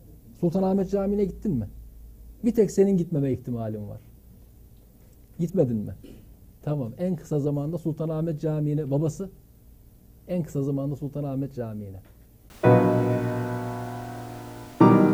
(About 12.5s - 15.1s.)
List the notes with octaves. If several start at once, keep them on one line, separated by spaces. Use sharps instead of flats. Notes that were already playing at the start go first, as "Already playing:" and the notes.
A#1 B2 F#3 F#4 B4 D#5
B2 D#3 F#3 G3 A#5 D6